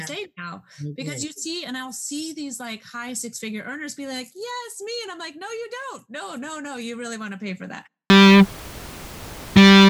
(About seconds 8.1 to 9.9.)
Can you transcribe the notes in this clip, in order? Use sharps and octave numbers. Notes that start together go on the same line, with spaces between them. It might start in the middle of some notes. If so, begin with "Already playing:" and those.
Already playing: G3
G3